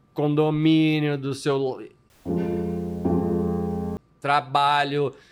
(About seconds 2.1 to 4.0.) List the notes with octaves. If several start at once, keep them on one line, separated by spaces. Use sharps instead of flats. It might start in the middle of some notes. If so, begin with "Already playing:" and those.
F2 F3 G#3
F2 F3 G#3